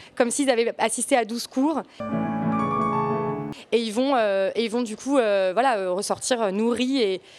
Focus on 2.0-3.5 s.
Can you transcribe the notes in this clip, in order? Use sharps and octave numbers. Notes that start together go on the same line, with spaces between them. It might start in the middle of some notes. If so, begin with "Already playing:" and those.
Already playing: A2 D5
E3 A3 C#4
A2
E3 A3 C#4
D6
C#3 C#6
D6
E3 A3 C#6
C#3 A5
E3 A3
D3